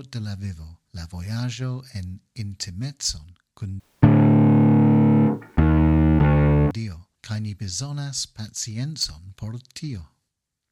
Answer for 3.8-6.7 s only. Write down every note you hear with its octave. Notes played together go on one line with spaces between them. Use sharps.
A2 D3
D#2
D2